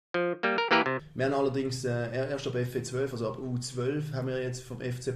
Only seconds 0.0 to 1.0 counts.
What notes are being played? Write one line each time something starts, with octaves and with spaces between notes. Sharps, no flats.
F3
G3 A#3
A#4
E3 A#3 G4 A#4 B4
C3